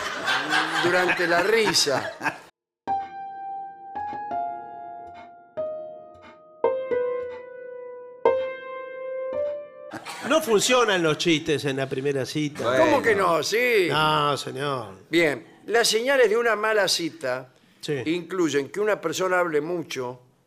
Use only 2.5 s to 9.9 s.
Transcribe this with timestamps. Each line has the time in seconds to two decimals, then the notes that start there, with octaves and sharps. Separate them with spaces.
2.87 G5
3.95 G#5
4.13 G#5
4.31 F5
5.57 D#5
6.64 C5
6.91 B4
8.25 C5
9.33 D5